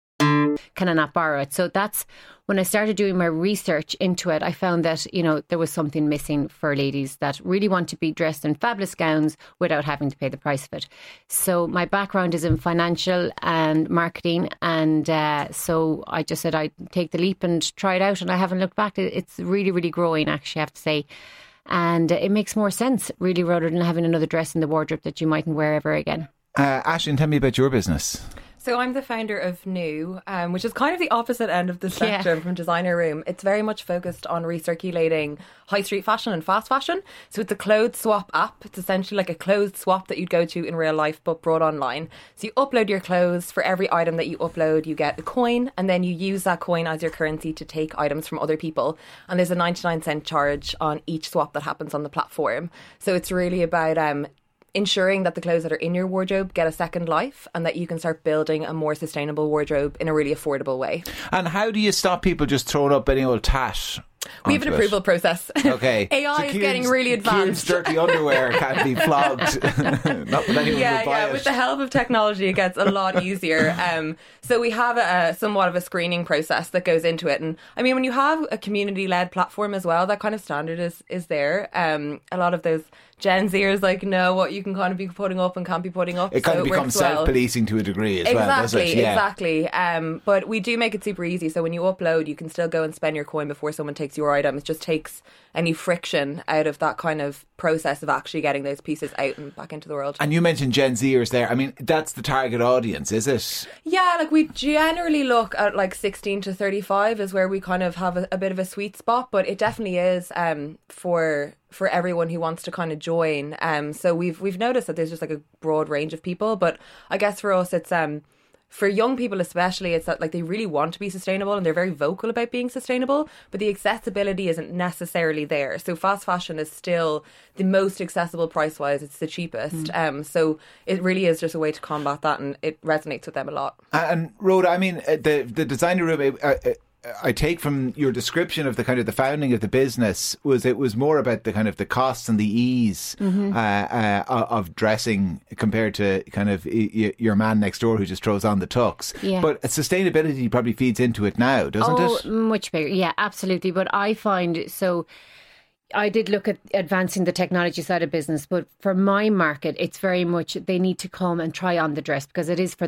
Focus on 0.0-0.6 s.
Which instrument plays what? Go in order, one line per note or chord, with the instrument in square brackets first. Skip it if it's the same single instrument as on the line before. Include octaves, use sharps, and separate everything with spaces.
[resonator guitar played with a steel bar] D3